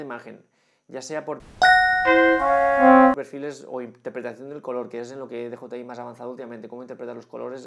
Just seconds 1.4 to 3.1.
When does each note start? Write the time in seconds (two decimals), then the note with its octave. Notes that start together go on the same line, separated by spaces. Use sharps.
1.62 F#5 F#6 A#6
2.06 E4 C5
2.40 C#4 F5
2.80 C4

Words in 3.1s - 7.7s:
perfiles o interpretación del color, que es en lo que DJI más avanzado últimamente, cómo interpretar los colores